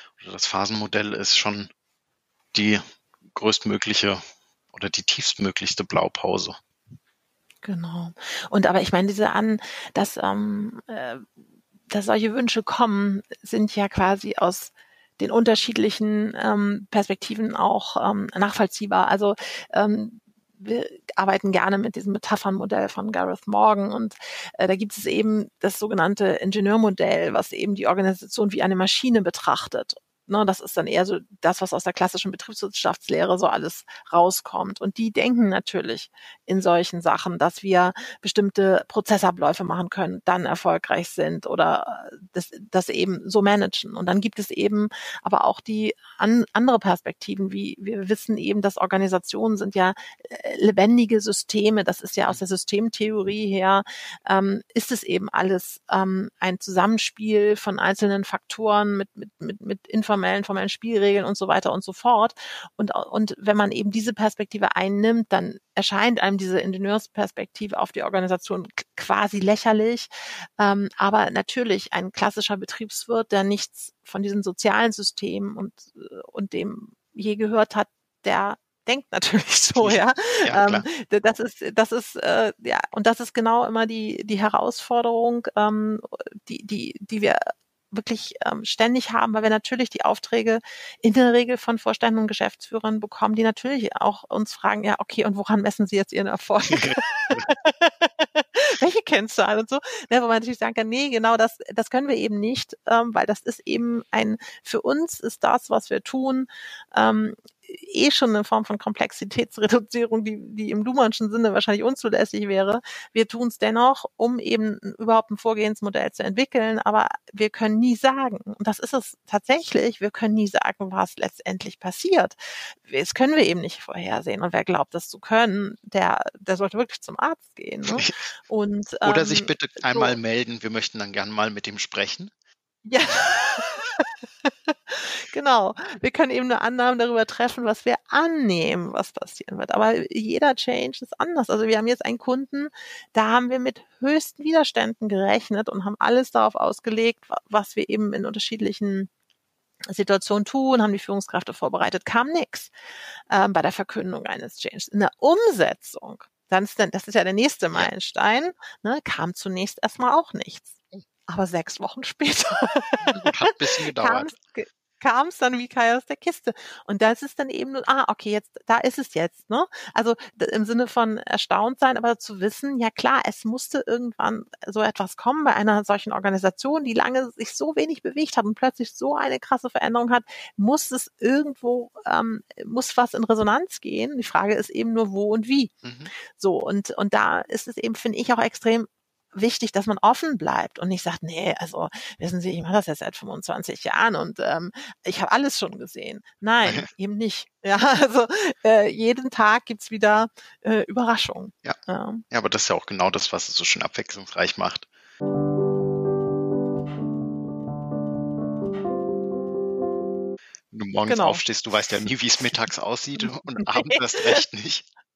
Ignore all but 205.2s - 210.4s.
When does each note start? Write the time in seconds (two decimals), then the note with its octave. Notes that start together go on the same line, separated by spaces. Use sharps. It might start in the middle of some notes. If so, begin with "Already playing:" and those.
Already playing: D3 G3 B3 D4 G4
205.34 D3
205.58 G3 B3 D4 G4
205.81 D3
206.05 G3 B3 D4 G4
206.28 D3
206.51 G3 B3 D4 G4
206.75 D3
206.98 A3 D4
207.21 D3
207.44 A3 D4
207.67 D3
207.91 A3 D4
208.15 D3
208.38 A3 D4
208.62 G3
208.84 C4 F4
209.09 G3
209.31 C4 F4
209.54 G3
209.78 C4 F4
210.01 G3